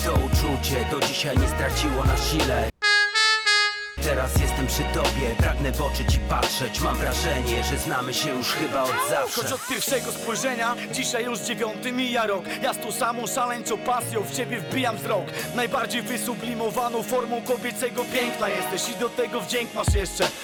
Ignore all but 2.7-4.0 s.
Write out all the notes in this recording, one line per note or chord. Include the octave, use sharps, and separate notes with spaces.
G#4
A4
G#4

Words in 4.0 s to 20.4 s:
Teraz jestem przy tobie, pragnę w oczy ci patrzeć. Mam wrażenie, że znamy się już chyba od zawsze. Choć od pierwszego spojrzenia, dzisiaj już dziewiąty mija rok. Ja z tą samą szaleńczą pasją w ciebie wbijam wzrok. Najbardziej wysublimowaną formą kobiecego piękna jesteś I do tego wdzięk masz jeszcze.